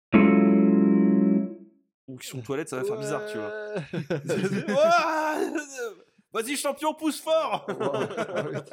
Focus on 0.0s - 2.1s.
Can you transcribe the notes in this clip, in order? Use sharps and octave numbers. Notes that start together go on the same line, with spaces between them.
F#3 G#3 C#4 E4 F4 A4